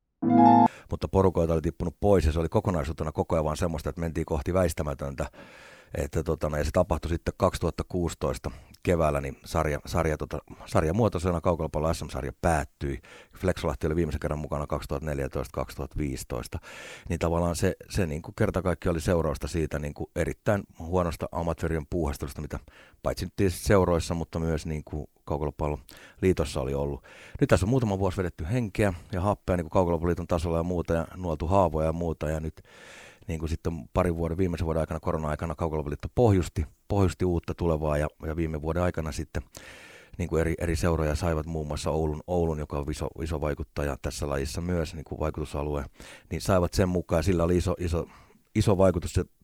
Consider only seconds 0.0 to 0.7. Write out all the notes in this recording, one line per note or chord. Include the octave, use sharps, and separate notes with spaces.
A2 E3 B3
F5
G#5
A5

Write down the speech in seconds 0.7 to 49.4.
mutta porukoita oli tippunut pois ja se oli kokonaisuutena koko ajan vaan semmoista, että mentiin kohti väistämätöntä että tota, no, ja se tapahtui sitten 2016 keväällä, niin sarja, sarja, tota, sarjamuotoisena kaukalopallo SM-sarja päättyi. Flexolahti oli viimeisen kerran mukana 2014-2015. Niin tavallaan se, se niin kuin kerta kaikki oli seurausta siitä niin kuin erittäin huonosta amatöörien puuhastelusta, mitä paitsi nyt seuroissa, mutta myös niin kuin kaukalopallon liitossa oli ollut. Nyt tässä on muutama vuosi vedetty henkeä ja happea niin kaukalopalloliiton tasolla ja muuta ja nuoltu haavoja ja muuta ja nyt niin kuin sitten parin vuoden, viimeisen vuoden aikana, korona-aikana Kaukalopeliitto pohjusti, pohjusti uutta tulevaa ja, ja viime vuoden aikana sitten niin kuin eri, eri seuroja saivat muun muassa Oulun, Oulun joka on iso, iso vaikuttaja tässä lajissa myös, niin kuin vaikutusalue, niin saivat sen mukaan, sillä oli iso, iso, iso vaikutus se